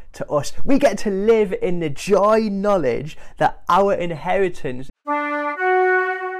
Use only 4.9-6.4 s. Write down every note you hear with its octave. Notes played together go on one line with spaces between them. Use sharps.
D4
F#4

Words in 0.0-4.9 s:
to us. We get to live in the joy knowledge that our inheritance